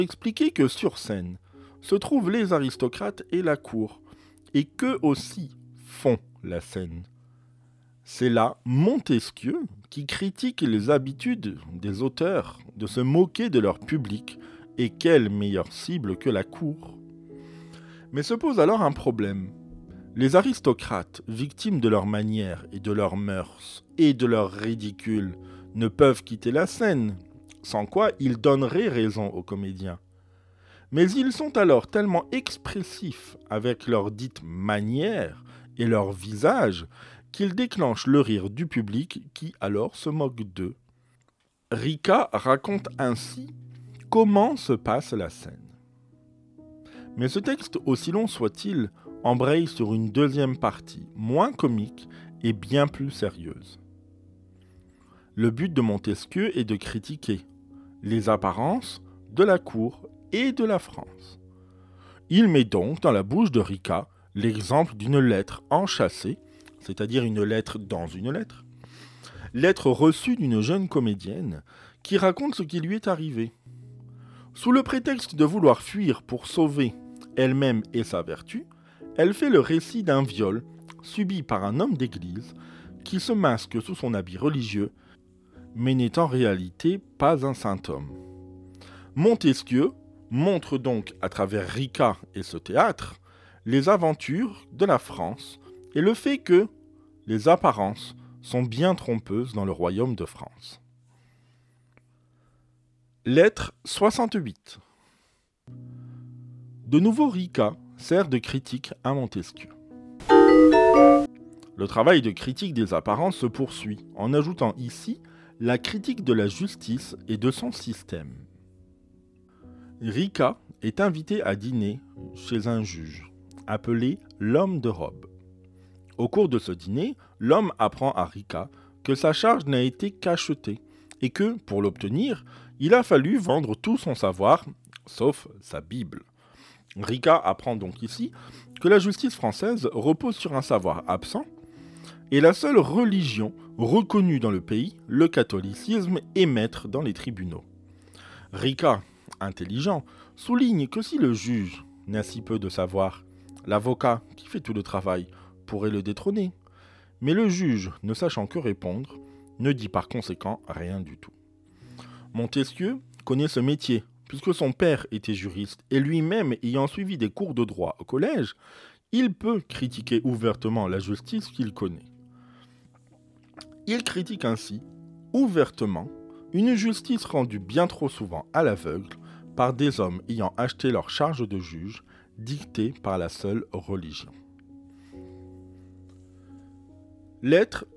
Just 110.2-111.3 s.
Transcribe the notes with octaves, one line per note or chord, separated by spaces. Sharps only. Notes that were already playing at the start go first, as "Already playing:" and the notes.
D#4 F4 G4 A#4 G5 A5
D#4 B4
F#4 A4 E5 A#5
D4 B4 C#5 F5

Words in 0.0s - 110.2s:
expliquer que sur scène, se trouvent les aristocrates et la cour, et qu'eux aussi font la scène. C'est là Montesquieu qui critique les habitudes des auteurs de se moquer de leur public, et quelle meilleure cible que la cour. Mais se pose alors un problème. Les aristocrates, victimes de leurs manières et de leurs mœurs et de leur ridicule, ne peuvent quitter la scène, sans quoi ils donneraient raison aux comédiens. Mais ils sont alors tellement expressifs avec leur dite manière et leur visage qu'ils déclenchent le rire du public qui alors se moque d'eux. Rika raconte ainsi comment se passe la scène. Mais ce texte, aussi long soit-il, embraye sur une deuxième partie, moins comique et bien plus sérieuse. Le but de Montesquieu est de critiquer les apparences de la cour et de la France. Il met donc dans la bouche de Rika l'exemple d'une lettre enchâssée, c'est-à-dire une lettre dans une lettre, lettre reçue d'une jeune comédienne qui raconte ce qui lui est arrivé. Sous le prétexte de vouloir fuir pour sauver elle-même et sa vertu, elle fait le récit d'un viol subi par un homme d'église qui se masque sous son habit religieux, mais n'est en réalité pas un saint homme. Montesquieu montre donc à travers Rika et ce théâtre les aventures de la France et le fait que les apparences sont bien trompeuses dans le royaume de France. Lettre 68 De nouveau Rika sert de critique à Montesquieu.